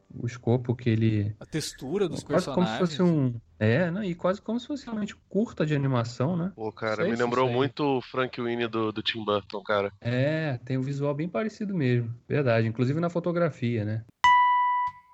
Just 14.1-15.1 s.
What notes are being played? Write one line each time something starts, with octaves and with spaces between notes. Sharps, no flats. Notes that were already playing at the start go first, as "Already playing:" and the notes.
B5